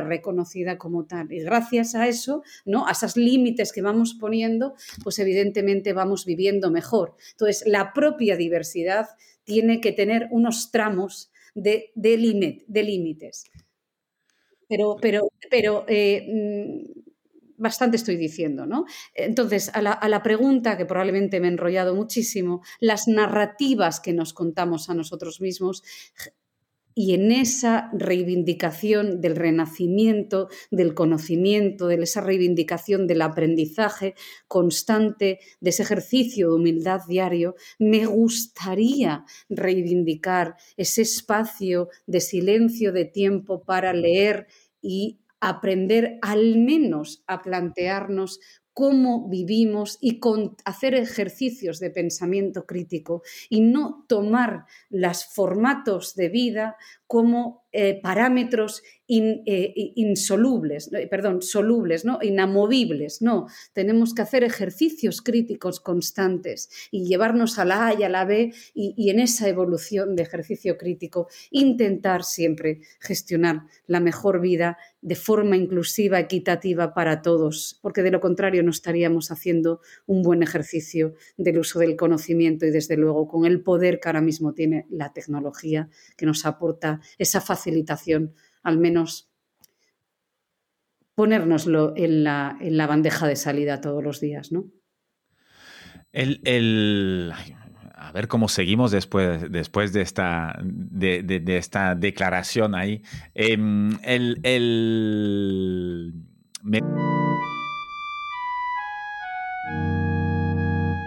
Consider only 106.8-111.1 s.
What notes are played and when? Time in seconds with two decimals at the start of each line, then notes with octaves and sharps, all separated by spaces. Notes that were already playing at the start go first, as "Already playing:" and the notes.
Already playing: D3 F3 A#3 D4
106.97 B5
107.42 D6
107.87 D6
108.31 B5
108.76 G#5
109.21 F#5
109.66 F#2 D#3 A#3 G#5
110.56 G#5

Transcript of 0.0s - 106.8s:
reconocida como tal. Y gracias a eso, ¿no? a esos límites que vamos poniendo, pues evidentemente vamos viviendo mejor. Entonces, la propia diversidad tiene que tener unos tramos de, de, límites. Pero, pero, pero eh, mm, bastante estoy diciendo, ¿no? Entonces, a la, a la, pregunta que probablemente me he enrollado muchísimo, las narrativas que nos contamos a nosotros mismos y en esa reivindicación del renacimiento, del conocimiento, de esa reivindicación del aprendizaje constante, de ese ejercicio de humildad diario, me gustaría reivindicar ese espacio de silencio, de tiempo para leer y aprender al menos a plantearnos cómo vivimos y con hacer ejercicios de pensamiento crítico y no tomar los formatos de vida como eh, parámetros eh, insolubles, eh, perdón, solubles, inamovibles. No, tenemos que hacer ejercicios críticos constantes y llevarnos a la A y a la B y, en esa evolución de ejercicio crítico intentar siempre gestionar la mejor vida de forma inclusiva, equitativa para todos, porque de lo contrario no estaríamos haciendo un buen ejercicio del uso del conocimiento y desde luego con el poder que ahora mismo tiene la tecnología que nos aporta esa facilitación, al menos ponérnoslo en la, en la bandeja de salida todos los días, ¿no? El, a ver cómo seguimos después, después de, esta, de, esta declaración ahí. Em, el, me